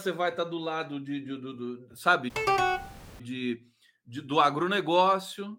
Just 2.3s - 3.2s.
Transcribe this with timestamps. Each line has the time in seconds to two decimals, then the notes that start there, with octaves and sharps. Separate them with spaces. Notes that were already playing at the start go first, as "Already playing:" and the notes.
2.36 A4
2.47 G4
2.58 F#4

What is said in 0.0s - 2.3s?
você vai estar do lado de, de do, do, sabe,